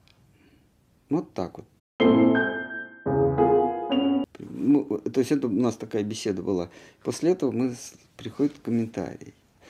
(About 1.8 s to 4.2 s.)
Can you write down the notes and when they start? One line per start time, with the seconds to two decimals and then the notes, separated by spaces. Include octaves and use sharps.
2.00 A#1 C4 E4 A4 C7 G7
2.35 G6
3.06 E2 C#3
3.37 B3 F4 G#4 A#4
3.89 B3 C#4 F7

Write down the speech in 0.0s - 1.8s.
вот так вот.